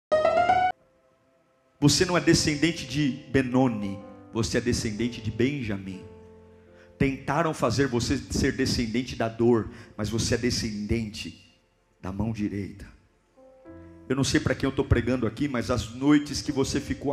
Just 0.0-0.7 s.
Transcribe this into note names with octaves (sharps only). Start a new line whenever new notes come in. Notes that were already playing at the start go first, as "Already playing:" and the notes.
D#5
E5
F5
F#5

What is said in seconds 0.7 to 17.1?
você não é descendente de Benoni, você é descendente de Benjamim. Tentaram fazer você ser descendente da dor, mas você é descendente da mão direita. Eu não sei para quem eu estou pregando aqui, mas as noites que você ficou